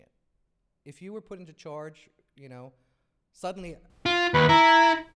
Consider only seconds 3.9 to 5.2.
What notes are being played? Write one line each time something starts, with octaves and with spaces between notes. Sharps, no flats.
F4
D#2 B4
E4 A#5